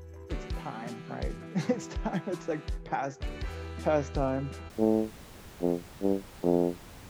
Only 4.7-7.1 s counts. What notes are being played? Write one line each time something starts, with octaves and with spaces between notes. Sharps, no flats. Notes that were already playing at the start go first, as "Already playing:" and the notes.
A2
F2
G2
F2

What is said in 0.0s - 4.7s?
it's time, right? it's time. It's like past, past time.